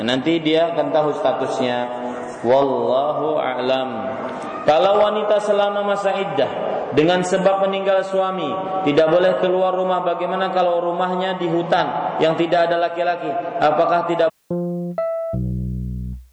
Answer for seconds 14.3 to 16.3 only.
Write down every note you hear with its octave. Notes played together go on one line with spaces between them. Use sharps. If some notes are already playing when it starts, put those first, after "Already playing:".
F3
E5
B1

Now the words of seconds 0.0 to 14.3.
nanti dia akan tahu statusnya. Wallahu a'lam. Kalau wanita selama masa iddah dengan sebab meninggal suami tidak boleh keluar rumah bagaimana kalau rumahnya di hutan yang tidak ada laki-laki apakah tidak